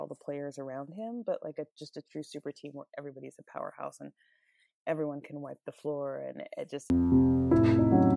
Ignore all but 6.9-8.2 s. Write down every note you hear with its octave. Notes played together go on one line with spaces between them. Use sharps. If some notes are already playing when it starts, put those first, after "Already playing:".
Already playing: F2
C3
A2 E4
D#4
F#3 C#4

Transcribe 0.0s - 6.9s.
all the players around him, but like a just a true super team where everybody's a powerhouse and everyone can wipe the floor and it just